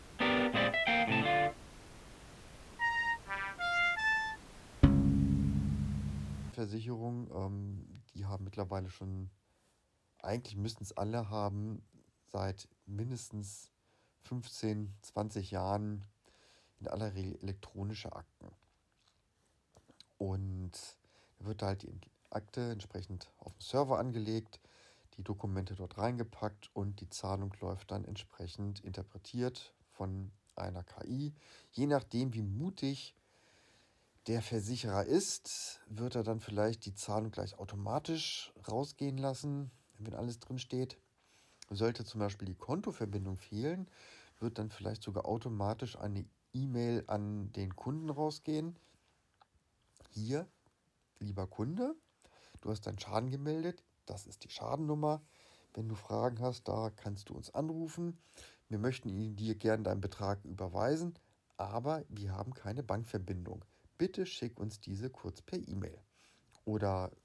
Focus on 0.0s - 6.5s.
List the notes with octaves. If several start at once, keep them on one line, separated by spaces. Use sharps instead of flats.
B3 D4 G4 A#4
A#2 G#3 C4 C5 D5 B5
E5
A#3 F5 G5
A2 C3 A5
D3 F4
A#5
G3
F5
A5
G1 C#2 C#4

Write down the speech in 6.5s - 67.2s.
Versicherungen. Ähm, die haben mittlerweile schon, eigentlich müssten es alle haben, seit mindestens 15, 20 Jahren in aller Regel elektronische Akten. Und da wird halt die Akte entsprechend auf dem Server angelegt, die Dokumente dort reingepackt und die Zahlung läuft dann entsprechend interpretiert von einer KI. Je nachdem, wie mutig der Versicherer ist, wird er dann vielleicht die Zahlung gleich automatisch rausgehen lassen, wenn alles drin steht. Sollte zum Beispiel die Kontoverbindung fehlen, wird dann vielleicht sogar automatisch eine E-Mail an den Kunden rausgehen. Hier, lieber Kunde, du hast deinen Schaden gemeldet. Das ist die Schadennummer. Wenn du Fragen hast, da kannst du uns anrufen. Wir möchten dir gerne deinen Betrag überweisen, aber wir haben keine Bankverbindung. Bitte schick uns diese kurz per E-Mail oder